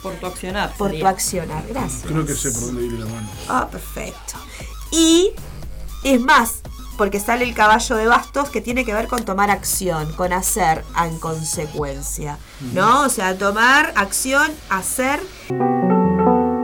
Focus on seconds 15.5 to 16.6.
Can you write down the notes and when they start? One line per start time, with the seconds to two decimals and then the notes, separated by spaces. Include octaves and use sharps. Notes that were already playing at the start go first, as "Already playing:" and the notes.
Already playing: C3 C4 F#4
15.60 B3 G4
15.83 F#3
15.90 A4
16.04 E2
16.19 A4
16.27 B3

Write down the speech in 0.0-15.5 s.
Por tu accionar. por tu accionar. Gracias. Creo que sé por dónde viene la mano. Ah, perfecto. Y es más, porque sale el caballo de bastos que tiene que ver con tomar acción, con hacer en consecuencia, ¿no? O sea, tomar acción, hacer.